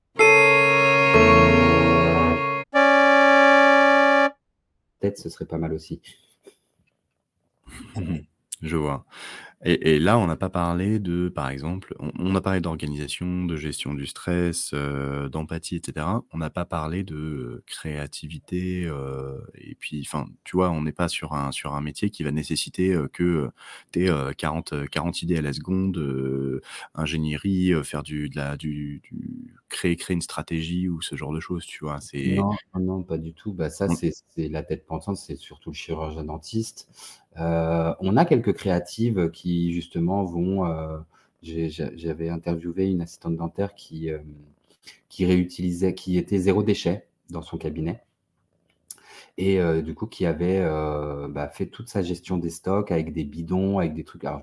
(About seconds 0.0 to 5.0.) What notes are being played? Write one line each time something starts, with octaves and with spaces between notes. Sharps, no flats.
C#3 A4 A#4 C#5 C7 D#7
E2 A3 C#6
C#4 D5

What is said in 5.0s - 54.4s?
têtes, ce serait pas mal aussi. Je vois. Et, et, là, on n'a pas parlé de, par exemple, on, on a parlé d'organisation, de gestion du stress, euh, d'empathie, etc. On n'a pas parlé de créativité. Euh, et puis, enfin, tu vois, on n'est pas sur un sur un métier qui va nécessiter euh, que tu aies 40 40 idées à la seconde, euh, ingénierie, euh, faire du de la du, du, créer créer une stratégie ou ce genre de choses. Tu vois, c'est non, non, pas du tout. Bah ça, c'est la tête pensante, c'est surtout le chirurgien dentiste. Euh, on a quelques créatives qui justement vont. Euh, J'avais interviewé une assistante dentaire euh, qui réutilisait, qui était zéro déchet dans son cabinet et euh, du coup qui avait euh, bah, fait toute sa gestion des stocks avec des bidons, avec des trucs. Alors